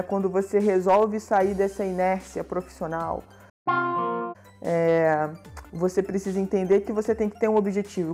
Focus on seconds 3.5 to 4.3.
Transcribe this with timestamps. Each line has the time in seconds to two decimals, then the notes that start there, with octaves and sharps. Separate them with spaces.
3.67 C3 F4
3.96 F3 A#3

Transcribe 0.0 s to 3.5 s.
quando você resolve sair dessa inércia profissional,